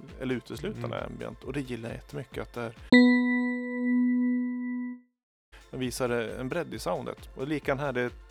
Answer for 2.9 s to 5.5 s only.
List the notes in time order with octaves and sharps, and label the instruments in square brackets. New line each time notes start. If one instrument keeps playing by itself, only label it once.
[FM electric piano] B3 B6